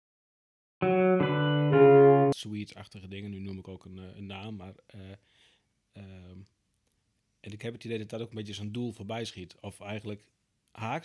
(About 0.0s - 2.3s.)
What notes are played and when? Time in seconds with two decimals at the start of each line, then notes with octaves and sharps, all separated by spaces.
0.82 F#3
1.20 D3 B4
1.72 C#3 F4 G#4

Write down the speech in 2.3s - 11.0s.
suite-achtige dingen. Nu noem ik ook een, een naam, maar... eh, ehm, en ik heb het idee dat dat ook een beetje zo'n doel voorbij schiet. Of eigenlijk haak